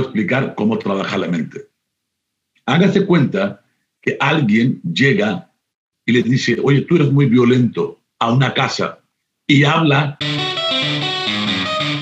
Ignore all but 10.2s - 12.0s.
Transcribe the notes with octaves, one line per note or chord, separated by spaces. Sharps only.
D3
F#4
E5
C4
D3
F#4
G#2
F#2
D#5
D3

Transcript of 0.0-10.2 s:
a explicar cómo trabaja la mente. Hágase cuenta que alguien llega y le dice, oye, tú eres muy violento a una casa y habla